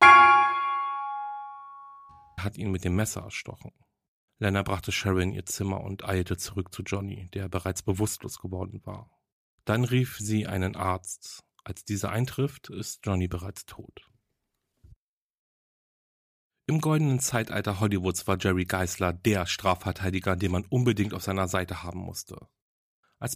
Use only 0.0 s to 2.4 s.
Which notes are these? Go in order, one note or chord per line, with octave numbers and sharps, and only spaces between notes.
G#5 C#6 F6 G#6 C7 D7